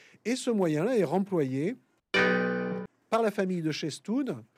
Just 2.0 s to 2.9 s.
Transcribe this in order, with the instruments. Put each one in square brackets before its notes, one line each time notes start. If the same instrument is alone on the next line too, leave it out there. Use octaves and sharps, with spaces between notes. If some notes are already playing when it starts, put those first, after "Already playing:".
[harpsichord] B1 G5 [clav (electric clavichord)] B3 D#4 D5 [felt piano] G4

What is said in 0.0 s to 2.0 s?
Et ce moyen-là est remployé